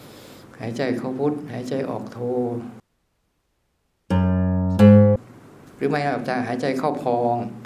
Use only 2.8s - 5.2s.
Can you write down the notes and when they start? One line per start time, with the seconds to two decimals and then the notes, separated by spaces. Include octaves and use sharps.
4.10 F#2
4.79 G#2